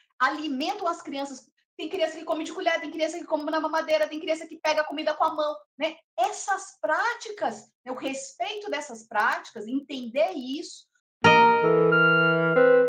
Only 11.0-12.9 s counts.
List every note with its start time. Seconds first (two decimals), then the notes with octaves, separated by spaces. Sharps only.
11.24 A#3 A#4 D#5
11.63 E3 A4
11.92 F6
12.56 C4 B4